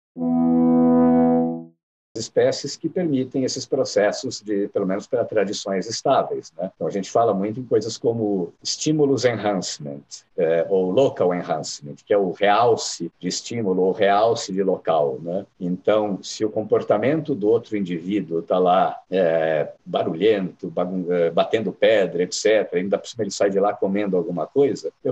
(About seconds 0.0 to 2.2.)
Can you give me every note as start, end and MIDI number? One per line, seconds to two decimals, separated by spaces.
0.18 1.63 52
0.18 1.63 59